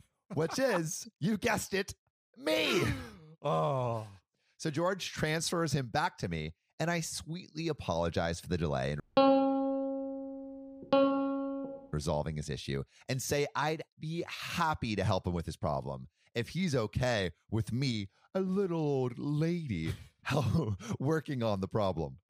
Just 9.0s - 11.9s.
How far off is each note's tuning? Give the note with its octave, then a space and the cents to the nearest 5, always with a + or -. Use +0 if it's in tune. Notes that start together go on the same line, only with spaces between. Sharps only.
C#4 -40
C#4 -20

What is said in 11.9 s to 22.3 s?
resolving his issue and say I'd be happy to help him with his problem if he's okay with me, a little old lady, working on the problem.